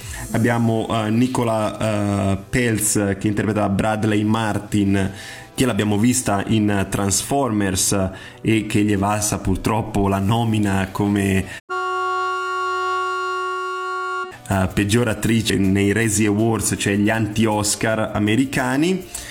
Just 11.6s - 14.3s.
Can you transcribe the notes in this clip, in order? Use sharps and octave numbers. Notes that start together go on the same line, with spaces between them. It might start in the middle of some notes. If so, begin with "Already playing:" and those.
F#4 F6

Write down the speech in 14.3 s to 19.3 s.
uh, peggior attrice nei Razzie Awards, cioè gli anti-Oscar americani.